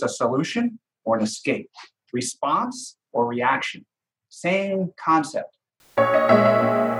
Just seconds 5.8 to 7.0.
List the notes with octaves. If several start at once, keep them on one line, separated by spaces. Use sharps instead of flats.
A#1 C#5
D#5
A#2 G#3 E5
E5
A#1